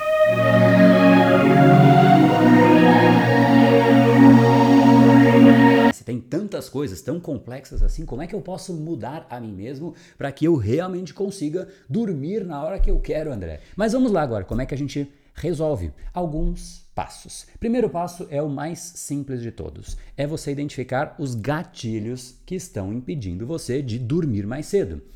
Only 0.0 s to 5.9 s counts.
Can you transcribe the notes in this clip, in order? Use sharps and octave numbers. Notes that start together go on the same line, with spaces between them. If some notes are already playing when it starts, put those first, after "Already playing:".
Already playing: D#5
A#2 F#3 C#4
G#5
D#2 C#3 F#3 F5
F#5
A#2 F3 B3 D#4 A#5
G#5
B2 A#3 C#4 A#5